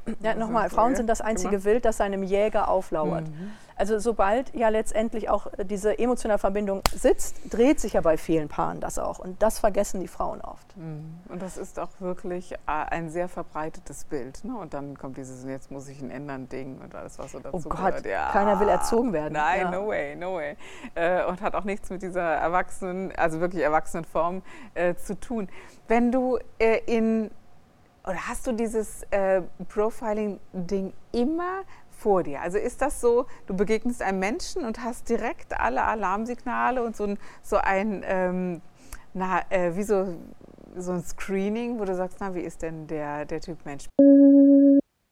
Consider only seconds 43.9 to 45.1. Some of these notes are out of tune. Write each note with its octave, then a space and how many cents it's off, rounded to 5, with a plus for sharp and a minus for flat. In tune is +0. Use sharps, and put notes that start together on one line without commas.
C#4 +10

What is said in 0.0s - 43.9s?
Ja, nochmal, Frauen sind das einzige. Wild, das seinem Jäger auflauert. Mhm. Also sobald ja letztendlich auch diese emotionale Verbindung sitzt, dreht sich ja bei vielen Paaren das auch. Und das vergessen die Frauen oft. Mhm. Und das ist auch wirklich äh, ein sehr verbreitetes Bild. Ne? Und dann kommt dieses, jetzt muss ich ihn ändern, Ding und alles, was so dazu oh Gott, ja. keiner will erzogen werden. Nein, ja. no way, no way. Äh, und hat auch nichts mit dieser erwachsenen, also wirklich erwachsenen Form äh, zu tun. Wenn du äh, in oder hast du dieses äh, Profiling-Ding immer vor dir? Also ist das so, du begegnest einem Menschen und hast direkt alle Alarmsignale und so ein, so ein ähm, na, äh, wie so, so ein Screening, wo du sagst, na, wie ist denn der, der Typ Mensch?